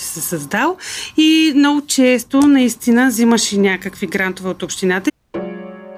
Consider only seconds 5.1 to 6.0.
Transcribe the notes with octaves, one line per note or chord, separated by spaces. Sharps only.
F#3 G#3 F4 C#5 D5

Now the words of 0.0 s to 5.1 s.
се създал и много често наистина взимаш и някакви грантове от общината